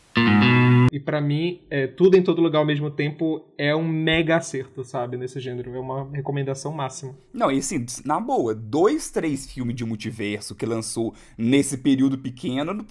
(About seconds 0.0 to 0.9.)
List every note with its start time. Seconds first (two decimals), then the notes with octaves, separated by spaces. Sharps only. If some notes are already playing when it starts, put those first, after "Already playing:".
0.17 A#2
0.27 G#2
0.42 B2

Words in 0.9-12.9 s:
E para mim, é, tudo em todo lugar ao mesmo tempo é um mega acerto, sabe? Nesse gênero. É uma recomendação máxima. Não, e assim, na boa, dois, três filmes de multiverso que lançou nesse período pequeno